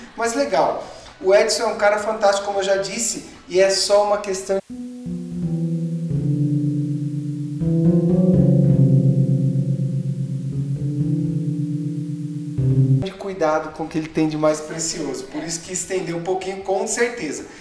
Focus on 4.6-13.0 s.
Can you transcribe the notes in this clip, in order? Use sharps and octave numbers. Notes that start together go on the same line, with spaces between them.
B3
F3
F3
E3
C#3
D3
E3
F3
F#3
C#3
C#3
C3
C#3
D3
E3
D3
C3
C#3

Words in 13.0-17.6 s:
de cuidado com o que ele tem de mais precioso. Por isso que estendeu um pouquinho, com certeza.